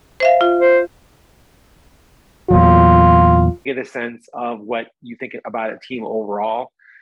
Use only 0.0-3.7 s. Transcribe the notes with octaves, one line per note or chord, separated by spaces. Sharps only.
C5 E5 F5
F4
C5
E2 A#2 F#3 F4